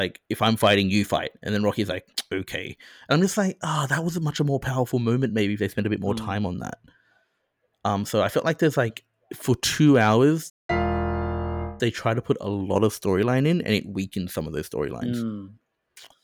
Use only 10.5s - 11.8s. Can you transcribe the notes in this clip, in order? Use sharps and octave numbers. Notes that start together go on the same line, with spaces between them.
E1 F4 F5 B6